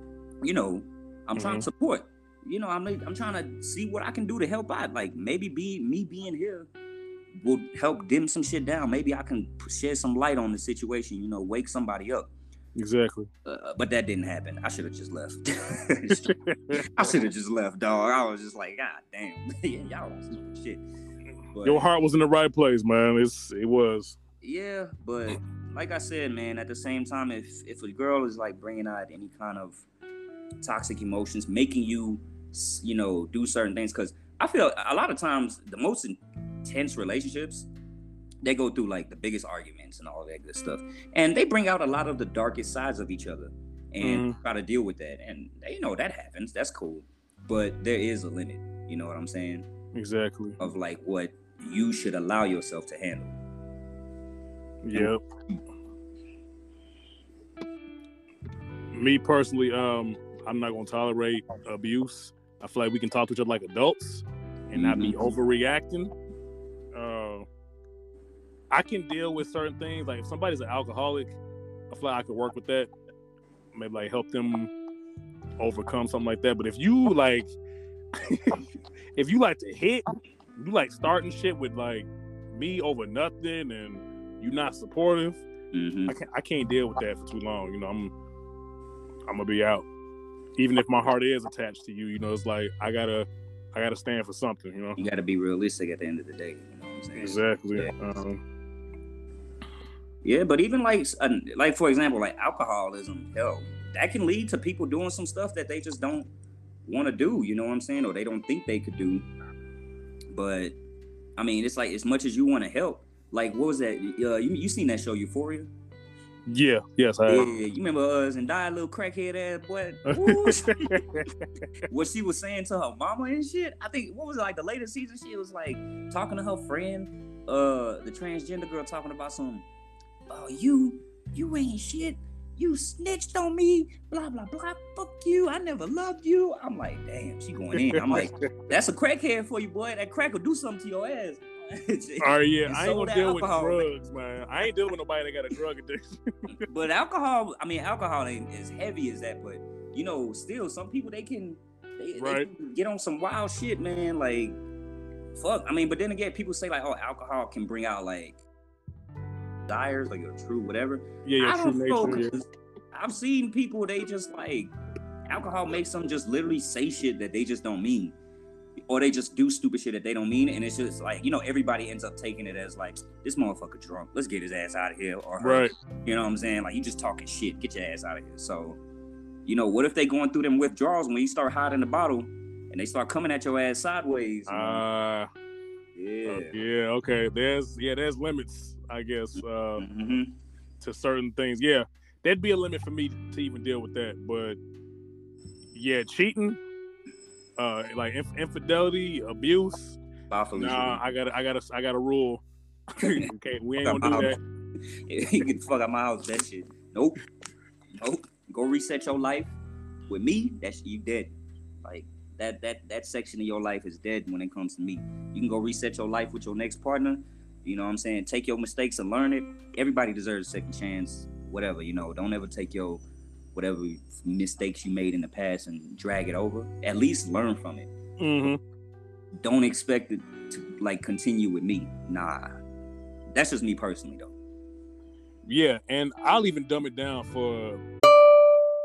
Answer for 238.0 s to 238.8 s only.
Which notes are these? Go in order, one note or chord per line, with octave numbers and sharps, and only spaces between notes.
D5